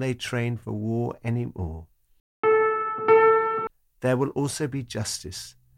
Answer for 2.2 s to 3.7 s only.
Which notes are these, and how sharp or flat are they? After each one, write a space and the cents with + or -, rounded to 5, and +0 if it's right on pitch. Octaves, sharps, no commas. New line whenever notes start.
A4 -10
A4 +20